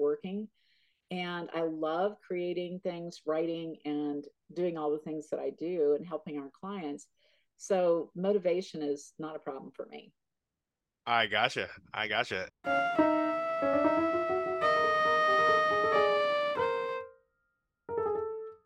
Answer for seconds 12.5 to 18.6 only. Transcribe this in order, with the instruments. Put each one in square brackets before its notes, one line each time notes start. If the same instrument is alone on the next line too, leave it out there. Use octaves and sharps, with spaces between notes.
[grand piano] C#4 [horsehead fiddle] F5
[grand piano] D#4 [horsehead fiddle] E5
[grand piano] C#4
D4
D#4
E4
F4
F#4
F#4
[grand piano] A#4 [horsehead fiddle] D#5
[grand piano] A#4
A4
A#4
G4
A#4
A4
G#4
A4
[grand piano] G#4 [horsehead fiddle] D5
[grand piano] A#4 [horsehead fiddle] C5
[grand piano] A#4
A4
G#4
A4